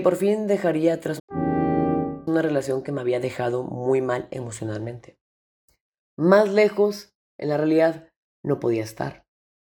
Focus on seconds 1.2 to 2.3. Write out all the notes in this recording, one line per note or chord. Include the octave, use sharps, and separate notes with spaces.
F#1 E2 D#3 C#4 G4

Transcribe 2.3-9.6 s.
una relación que me había dejado muy mal emocionalmente. Más lejos, en la realidad, no podía estar.